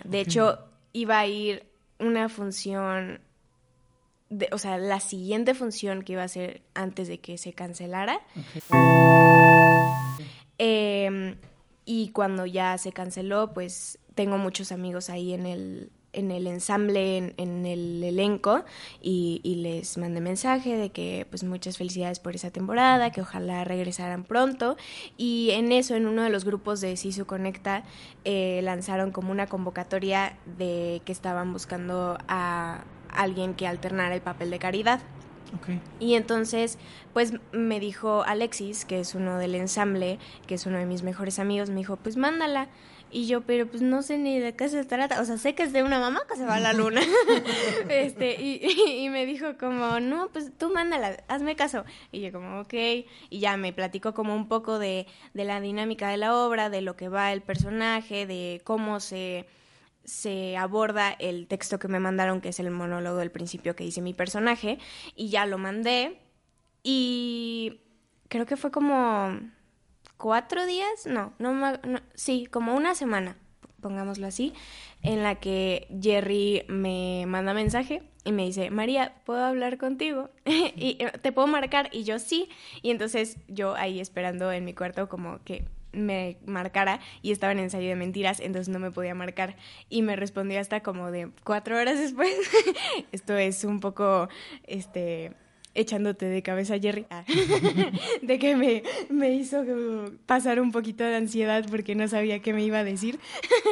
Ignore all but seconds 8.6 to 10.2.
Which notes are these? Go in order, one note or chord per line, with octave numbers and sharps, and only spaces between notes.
C3 E3 A5 C#6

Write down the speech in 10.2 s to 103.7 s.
Eh, y cuando ya se canceló, pues tengo muchos amigos ahí en el, en el ensamble, en, en el elenco, y, y, les mandé mensaje de que pues muchas felicidades por esa temporada, que ojalá regresaran pronto. Y en eso, en uno de los grupos de Sisu Conecta, eh, lanzaron como una convocatoria de que estaban buscando a alguien que alternara el papel de caridad. Okay. Y entonces, pues me dijo Alexis, que es uno del ensamble, que es uno de mis mejores amigos, me dijo, pues mándala. Y yo, pero pues no sé ni de qué se trata. O sea, sé que es de una mamá que se va a la luna. este, y, y, y, me dijo como, no, pues tú mándala, hazme caso. Y yo como, ok. Y ya me platicó como un poco de, de la dinámica de la obra, de lo que va el personaje, de cómo se se aborda el texto que me mandaron, que es el monólogo del principio que dice mi personaje, y ya lo mandé. Y creo que fue como cuatro días, no, no, no sí, como una semana, pongámoslo así, en la que Jerry me manda mensaje y me dice, María, ¿puedo hablar contigo? y eh, te puedo marcar y yo sí. Y entonces yo ahí esperando en mi cuarto como que me marcara y estaba en ensayo de mentiras, entonces no me podía marcar y me respondió hasta como de cuatro horas después. Esto es un poco, este, echándote de cabeza, Jerry, ah, de que me, me hizo pasar un poquito de ansiedad porque no sabía qué me iba a decir.